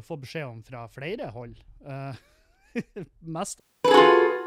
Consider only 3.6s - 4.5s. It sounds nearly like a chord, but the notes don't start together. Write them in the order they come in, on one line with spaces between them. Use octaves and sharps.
B4 A4 G#4 F#4 F4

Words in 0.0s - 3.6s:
jo fått beskjed om fra flere hold. Uh, mest